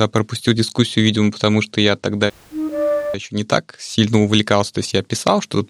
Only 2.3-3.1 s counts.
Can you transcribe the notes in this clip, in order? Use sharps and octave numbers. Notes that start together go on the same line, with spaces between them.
D#4
D5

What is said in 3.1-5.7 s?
еще не так сильно увлекался. То есть я писал, что-то